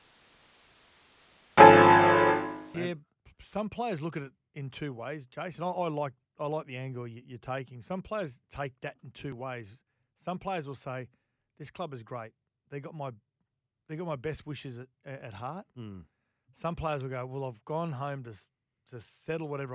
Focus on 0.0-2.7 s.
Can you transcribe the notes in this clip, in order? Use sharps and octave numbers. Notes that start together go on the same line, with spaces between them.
G#1 F3 C#4 A4 G#5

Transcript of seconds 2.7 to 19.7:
Yeah, And- some players look at it in two ways, Jason. I, I like I like the angle you, you're taking. Some players take that in two ways. Some players will say, "This club is great. They got my they got my best wishes at, at heart." Hmm. Some players will go, "Well, I've gone home to to settle whatever